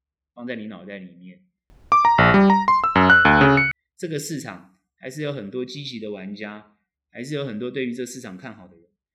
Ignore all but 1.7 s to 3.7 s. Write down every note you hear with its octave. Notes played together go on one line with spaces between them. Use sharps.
D6
A#5
A#1
G3
A#5
C6
E6
F#2
F#6
D2
C#3
C#7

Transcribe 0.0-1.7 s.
放在你脑袋里面。